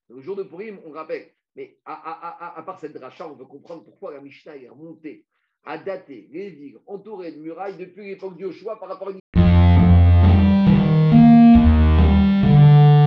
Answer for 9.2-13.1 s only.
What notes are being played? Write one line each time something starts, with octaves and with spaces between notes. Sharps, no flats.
F2
F2
G3
D#3
A#3
D#2
G3
D3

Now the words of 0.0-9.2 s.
Le jour de Purim, on rappelle. Mais à, part cette rachat, on veut comprendre pourquoi la Mishnah est remontée à dater les villes entourées de murailles depuis l'époque de Yoshua par rapport à une